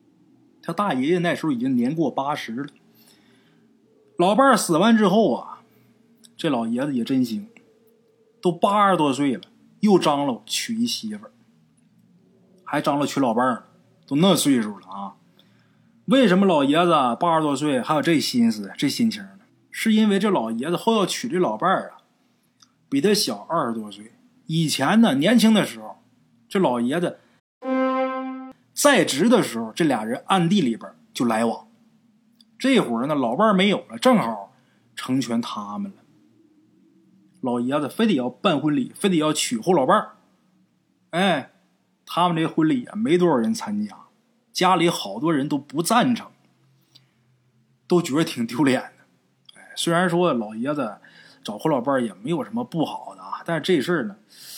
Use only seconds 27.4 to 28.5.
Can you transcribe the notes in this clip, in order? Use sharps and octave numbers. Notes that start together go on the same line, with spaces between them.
C4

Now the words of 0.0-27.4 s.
他大爷爷那时候已经年过八十了。老伴儿死完之后啊，这老爷子也真行，都八十多岁了，又张罗娶一媳妇儿，还张罗娶老伴儿，都那岁数了啊。为什么老爷子八十多岁还有这心思、这心情呢？是因为这老爷子后要娶这老伴儿啊，比他小二十多岁。以前呢，年轻的时候，这老爷子。